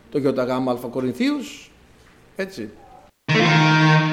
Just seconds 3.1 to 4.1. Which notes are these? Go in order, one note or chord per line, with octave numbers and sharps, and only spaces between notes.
D#3
A3
F4
D#3